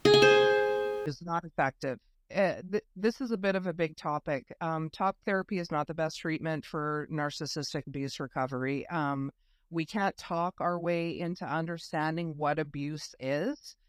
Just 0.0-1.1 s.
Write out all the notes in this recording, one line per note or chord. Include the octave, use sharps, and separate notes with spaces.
G#4
G#5
C5